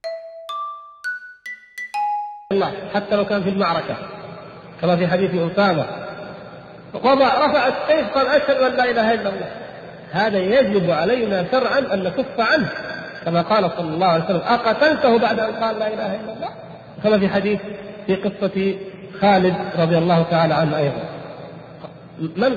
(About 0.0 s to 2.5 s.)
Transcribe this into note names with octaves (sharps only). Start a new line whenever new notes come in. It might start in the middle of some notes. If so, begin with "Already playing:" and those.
E5
D6
F#6
B6
B6
G#5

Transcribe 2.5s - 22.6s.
الله حتى لو كان في المعركة كما في حديث وضع رفع السيف قال أشهد أن لا إله إلا الله. هذا يجب علينا شرعا أن نكف عنه. كما قال صلى الله عليه وسلم أقتلته بعد أن قال لا إله إلا الله؟ كما في حديث في قصة خالد رضي الله تعالى عنه أيضا. من